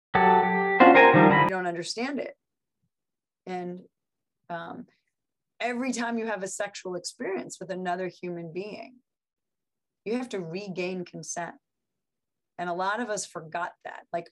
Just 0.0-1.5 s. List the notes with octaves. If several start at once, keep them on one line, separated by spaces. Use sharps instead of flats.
F#3 G4 A4
G4
C#4 D4 F4 F#4 C5
A#4 C5 G5 G#5 A#5
D#3 F3 G3 D4
D3 E4 A#5 B5